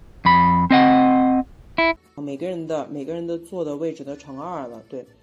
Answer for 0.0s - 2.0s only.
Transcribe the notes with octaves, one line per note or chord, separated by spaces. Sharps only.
F2 B5
C4 D#5 F#5
E4